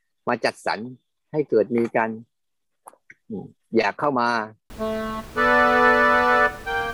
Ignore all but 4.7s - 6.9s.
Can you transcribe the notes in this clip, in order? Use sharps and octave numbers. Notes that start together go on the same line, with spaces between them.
A3
B3 A4 B4 D5
A#3 G5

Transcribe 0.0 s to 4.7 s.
มาจัดสรรให้เกิดมีการอยากเข้ามา